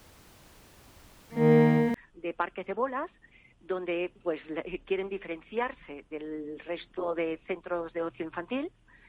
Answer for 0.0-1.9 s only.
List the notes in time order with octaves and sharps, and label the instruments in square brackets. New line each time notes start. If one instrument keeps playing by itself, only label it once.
[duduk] D#3 [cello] A#3